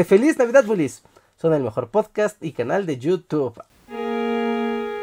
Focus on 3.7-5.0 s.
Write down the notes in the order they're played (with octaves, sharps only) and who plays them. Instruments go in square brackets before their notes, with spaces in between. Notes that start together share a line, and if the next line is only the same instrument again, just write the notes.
[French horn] A#3 [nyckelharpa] G#4 A#4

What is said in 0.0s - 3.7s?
feliz Navidad, Bullies. Son el mejor podcast y canal de YouTube.